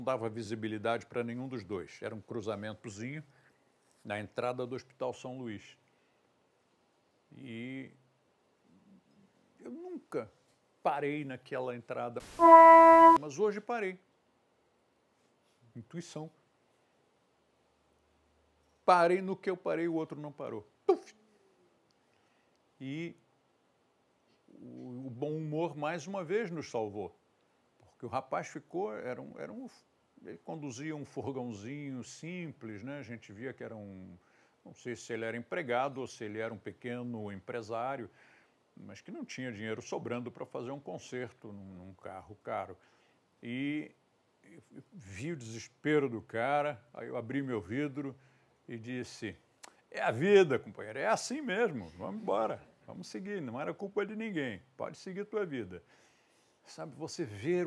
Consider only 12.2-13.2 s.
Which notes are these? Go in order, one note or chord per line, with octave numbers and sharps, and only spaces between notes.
E4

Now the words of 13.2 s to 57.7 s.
mas hoje parei. Intuição. Parei no que eu parei, o outro não parou. Puf! E o, bom humor mais uma vez nos salvou. Porque o rapaz ficou, era um, era um, ele conduzia um furgãozinho simples, né? A gente via que era um, não sei se ele era empregado ou se ele era um pequeno empresário, mas que não tinha dinheiro sobrando para fazer um concerto num, num carro caro. E, e vi o desespero do cara, aí eu abri meu vidro e disse: É a vida, companheiro, é assim mesmo, vamos embora. Vamos seguir, não era culpa de ninguém. Pode seguir tua vida. Sabe, você ver